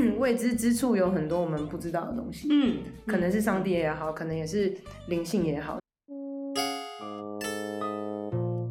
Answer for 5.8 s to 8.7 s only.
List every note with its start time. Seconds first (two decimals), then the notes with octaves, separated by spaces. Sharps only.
6.10 C#4
6.56 G#4 F5 F#5
7.01 G#2 D6
7.41 A4 A5
7.81 E5 D#6
8.32 A#2 F3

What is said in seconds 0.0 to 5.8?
未知之处有很多我们不知道的东西。嗯，可能是上帝也好，可能也是灵性也好。